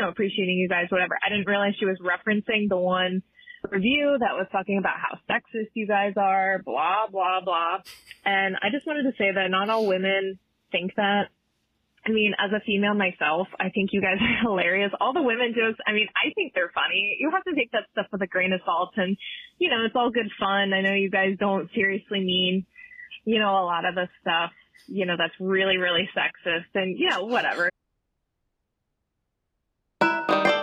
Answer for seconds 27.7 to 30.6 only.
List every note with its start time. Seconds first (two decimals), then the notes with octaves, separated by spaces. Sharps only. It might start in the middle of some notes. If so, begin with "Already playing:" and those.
30.01 E4 E5 A#5 F#6
30.29 D#3 G3 G#3 D#6
30.45 A4 D5 G5 C7